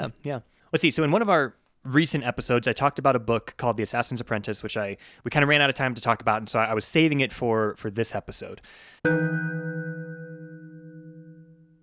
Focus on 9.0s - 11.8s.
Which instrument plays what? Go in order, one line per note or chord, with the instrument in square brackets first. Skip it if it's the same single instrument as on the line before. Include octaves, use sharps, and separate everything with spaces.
[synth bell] D#3 E3 D#4 B4 F#6 G6